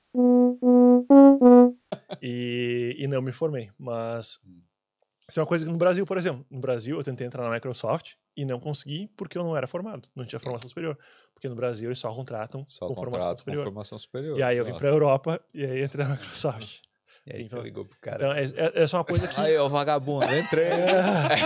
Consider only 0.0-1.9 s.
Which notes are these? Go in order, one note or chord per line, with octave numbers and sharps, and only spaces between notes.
B3
B3
C#4
B3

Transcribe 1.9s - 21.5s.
e, e não me formei. Mas Hum. isso é uma coisa que no Brasil, por exemplo, no Brasil eu tentei entrar na Microsoft e não consegui porque eu não era formado, não tinha formação superior. Porque no Brasil eles só contratam Só com formação contrato com superior. formação superior. E aí eu vim claro. pra Europa e aí entrei na Microsoft. E aí Então- ligou pro cara. Então, é- é- essa é uma coisa que. Aí, ô vagabundo, entrei.